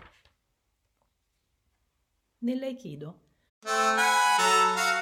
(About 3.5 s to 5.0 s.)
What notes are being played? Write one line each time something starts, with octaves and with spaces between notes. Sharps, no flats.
A3 C4
F#5 G#5 B5
F#3 A4 A#5
F#4 F5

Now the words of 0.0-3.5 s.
Nell'aikido,